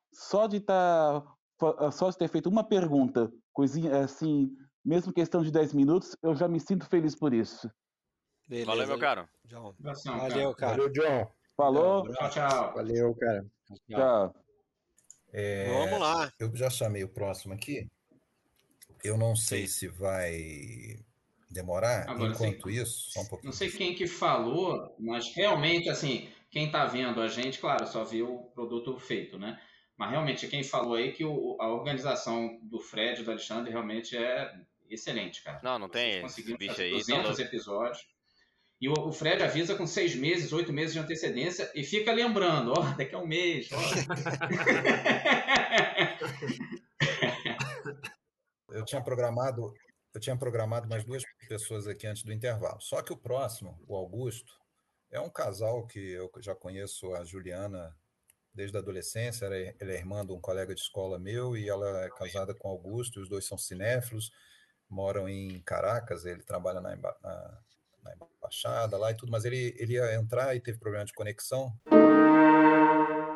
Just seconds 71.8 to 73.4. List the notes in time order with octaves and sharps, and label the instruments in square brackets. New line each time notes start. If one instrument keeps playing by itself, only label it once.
[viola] D#3 [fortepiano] A3 D#4